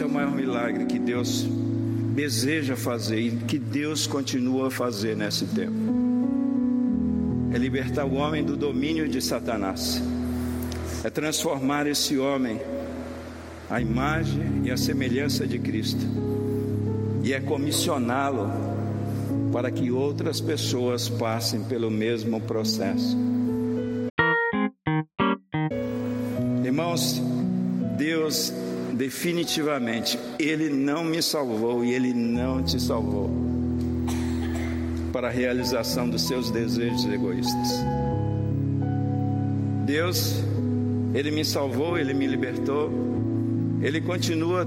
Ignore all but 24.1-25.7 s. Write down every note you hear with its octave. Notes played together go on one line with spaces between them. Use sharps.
E3 A#4
G#3 C4
D#3
G3 A#3 C#4
D#3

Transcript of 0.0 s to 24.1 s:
é o maior milagre que Deus deseja fazer e que Deus continua a fazer nesse tempo. É libertar o homem do domínio de Satanás. É transformar esse homem à imagem e à semelhança de Cristo. E é comissioná-lo para que outras pessoas passem pelo mesmo processo.